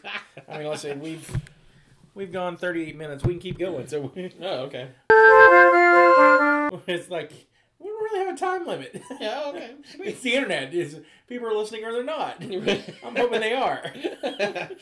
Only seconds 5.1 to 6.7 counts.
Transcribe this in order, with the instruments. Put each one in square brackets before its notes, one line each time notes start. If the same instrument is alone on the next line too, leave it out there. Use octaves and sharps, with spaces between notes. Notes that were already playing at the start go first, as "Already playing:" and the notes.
Already playing: [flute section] A4 G6
C5
F4
F4 F6
C5
D4
D4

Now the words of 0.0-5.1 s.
I mean, let's say we've we've gone 38 minutes. We can keep going. So we, oh, okay.